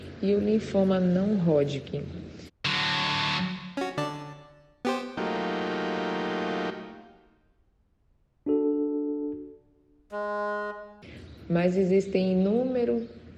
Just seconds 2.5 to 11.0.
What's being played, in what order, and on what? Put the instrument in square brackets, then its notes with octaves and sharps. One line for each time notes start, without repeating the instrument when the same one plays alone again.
[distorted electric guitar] D3 F#3
[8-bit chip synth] C#4 F#4
D3 D5 A5
B3 G4 C5
[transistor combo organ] F#3 A3 A#3 D#4 F4 G4
[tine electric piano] D4 F#4 A4
[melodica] G#3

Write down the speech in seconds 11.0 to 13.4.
Mas existem inúmero,